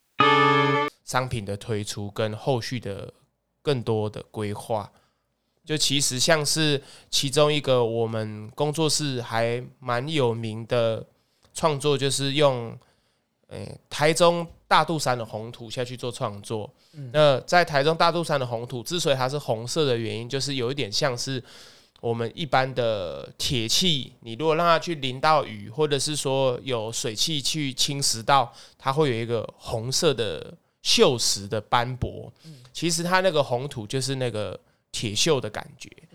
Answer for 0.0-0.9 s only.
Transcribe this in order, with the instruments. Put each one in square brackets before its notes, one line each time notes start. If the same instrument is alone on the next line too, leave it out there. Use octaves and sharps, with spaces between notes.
[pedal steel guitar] C#3 G#4 D#6 [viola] D4 A4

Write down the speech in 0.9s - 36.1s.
商品的推出跟后续的更多的规划。就其实像是其中一个我们工作室还蛮有名的创作，就是用诶、欸、台中大肚山的红土下去做创作。嗯、那在台中大肚山的红土之所以它是红色的原因，就是有一点像是我们一般的铁器，你如果让它去淋到雨，或者是说有水汽去侵蚀到，它会有一个红色的锈蚀的斑驳。其实它那个红土就是那个。铁锈的感觉，